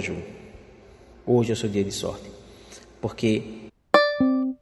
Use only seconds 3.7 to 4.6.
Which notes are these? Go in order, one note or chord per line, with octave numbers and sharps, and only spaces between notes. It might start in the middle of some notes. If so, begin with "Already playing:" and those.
D5
C4